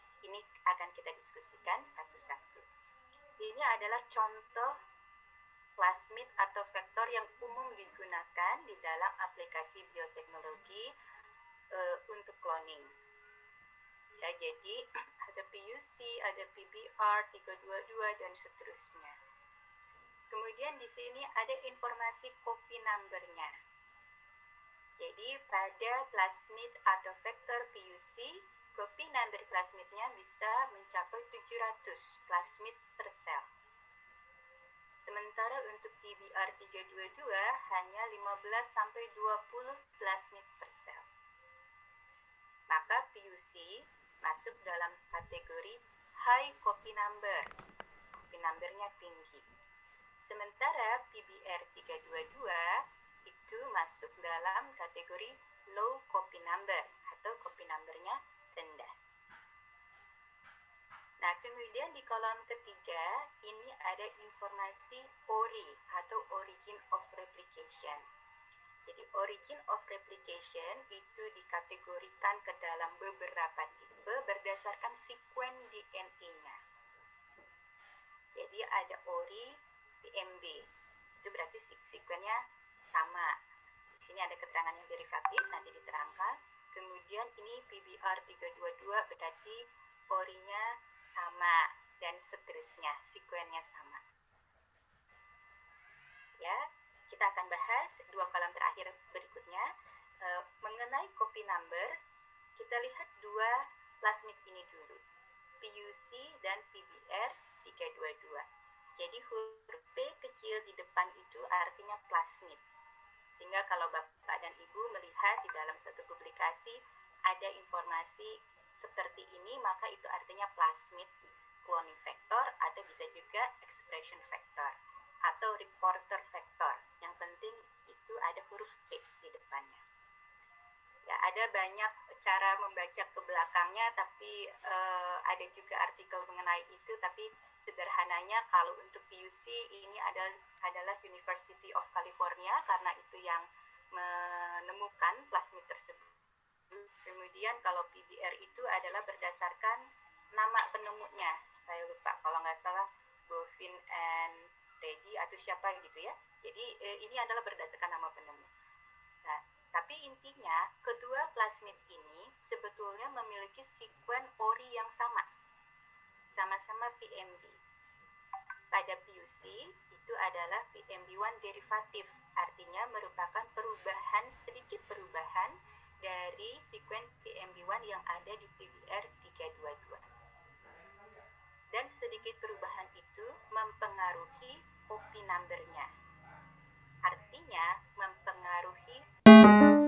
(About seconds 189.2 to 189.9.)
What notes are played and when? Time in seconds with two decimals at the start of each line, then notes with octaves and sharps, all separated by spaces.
189.26 A3 G#4
189.44 G#3
189.60 D4